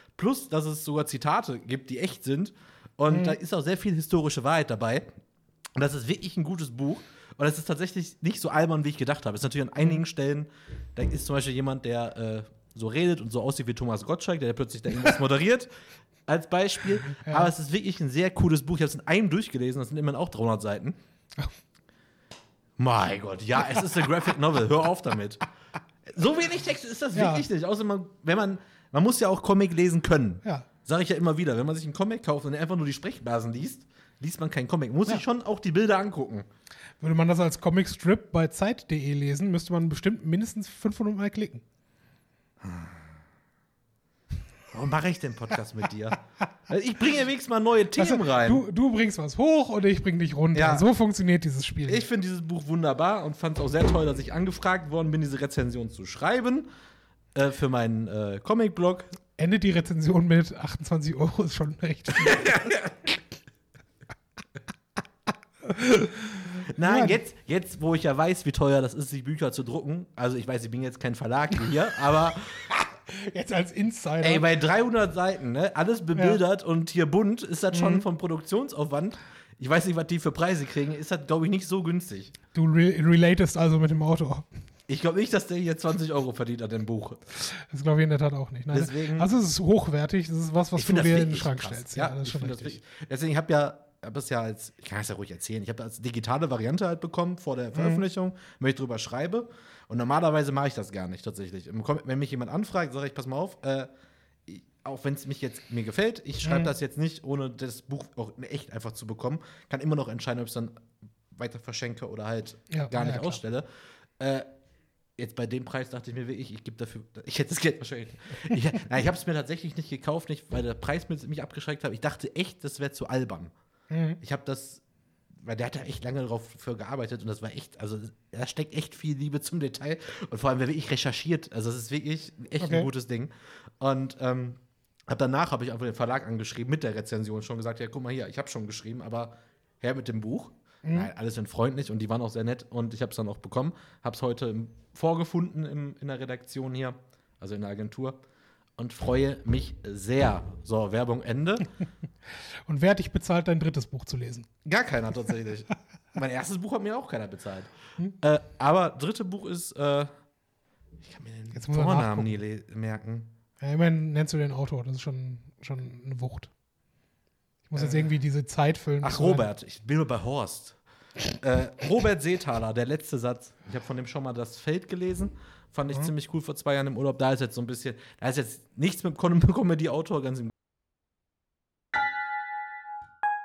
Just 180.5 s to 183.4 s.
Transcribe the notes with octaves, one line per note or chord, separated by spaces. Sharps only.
G#5 F6 F#6 A6 B6
G#5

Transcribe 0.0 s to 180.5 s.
Plus, dass es sogar Zitate gibt, die echt sind. Und da ist auch sehr viel historische Wahrheit dabei. Und das ist wirklich ein gutes Buch. Und es ist tatsächlich nicht so albern, wie ich gedacht habe. Es ist natürlich an einigen Stellen, da ist zum Beispiel jemand, der äh, so redet und so aussieht wie Thomas Gottschalk, der plötzlich da irgendwas moderiert, als Beispiel. Aber es ist wirklich ein sehr cooles Buch. Ich habe es in einem durchgelesen, das sind immerhin auch 300 Seiten. Mein Gott, ja, es ist eine Graphic Novel. Hör auf damit. So wenig Text ist das Ja. wirklich nicht. Außer man, wenn man, man muss ja auch Comic lesen können. Ja. Sage ich ja immer wieder. Wenn man sich einen Comic kauft und einfach nur die Sprechblasen liest, liest man keinen Comic. Muss Ja. sich schon auch die Bilder angucken. Würde man das als Comicstrip bei Zeit.de lesen, müsste man bestimmt mindestens 500 Mal klicken. Warum mache ich den Podcast mit dir? Ich bringe wenigstens mal neue Themen Also, rein. Du, du bringst was hoch und ich bring dich runter. Ja. So funktioniert dieses Spiel. Ich finde dieses Buch wunderbar und fand es auch sehr toll, dass ich angefragt worden bin, diese Rezension zu schreiben äh, für meinen äh, Comic-Blog. Endet die Rezension mit 28 Euro, ist schon recht viel. Nein, Ja. jetzt, jetzt, wo ich ja weiß, wie teuer das ist, sich Bücher zu drucken. Also ich weiß, ich bin jetzt kein Verlag hier, aber Jetzt als Insider. ey, bei 300 Seiten, ne, alles bebildert und hier bunt, ist das schon vom Produktionsaufwand. Ich weiß nicht, was die für Preise kriegen, ist das, glaube ich, nicht so günstig. du re relatest also mit dem Autor. Ich glaube nicht, dass der hier 20 Euro verdient an dem Buch. Das glaube ich in der Tat auch nicht. Nein, Deswegen- also es ist hochwertig, das ist was, was du dir in den Schrank krass. stellst. Ja, das ist schon richtig. Deswegen, ich habe ja, habe es ja als, ich kann es ja ruhig erzählen, ich habe das als digitale Variante halt bekommen vor Mhm. der Veröffentlichung, wenn ich drüber schreibe. Und normalerweise mache ich das gar nicht tatsächlich. Wenn mich jemand anfragt, sage ich, pass mal auf, äh, auch wenn es mich jetzt mir gefällt, ich Mhm. schreibe das jetzt nicht, ohne das Buch auch in echt einfach zu bekommen. Kann immer noch entscheiden, ob ich es dann weiter verschenke oder halt Ja, gar ja, nicht klar. ausstelle. Äh, Jetzt bei dem Preis dachte ich mir wirklich, ich gebe dafür, ich hätte das Geld wahrscheinlich. Ich, nein, ich habe es mir tatsächlich nicht gekauft, nicht weil der Preis mich abgeschreckt hat. Ich dachte echt, das wäre zu albern. Mhm. Ich habe das, weil der hat da echt lange drauf für gearbeitet und das war echt, also da steckt echt viel Liebe zum Detail und vor allem, wer wirklich recherchiert, also es ist wirklich echt Okay. ein gutes Ding. Und ähm, Hab danach habe ich einfach den Verlag angeschrieben mit der Rezension schon gesagt, ja, guck mal hier, ich habe schon geschrieben, aber her mit dem Buch. Nein, alle sind freundlich und die waren auch sehr nett und ich habe es dann auch bekommen. Habe es heute vorgefunden im, in der Redaktion hier, also in der Agentur und freue mich sehr. So, Werbung Ende. Und wer hat dich bezahlt, dein drittes Buch zu lesen? Gar keiner tatsächlich. mein erstes Buch hat mir auch keiner bezahlt. Äh, aber dritte Buch ist, äh, ich kann mir den Jetzt Vornamen nie merken. Ja, immerhin nennst du den Autor, das ist schon, schon eine Wucht. Ich muss jetzt irgendwie diese Zeit füllen. Ach, Robert, ich bin nur bei Horst. äh, Robert Seethaler, der letzte Satz. Ich habe von dem schon mal das Feld gelesen. Fand ich ziemlich cool vor zwei Jahren im Urlaub. Da ist jetzt so ein bisschen, da ist jetzt nichts mit Com- Comedy-Autor, ganz im